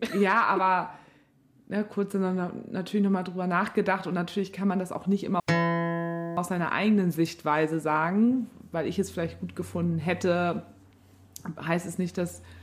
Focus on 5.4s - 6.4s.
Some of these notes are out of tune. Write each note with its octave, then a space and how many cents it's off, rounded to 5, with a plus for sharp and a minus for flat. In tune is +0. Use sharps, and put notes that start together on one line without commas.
E3 +40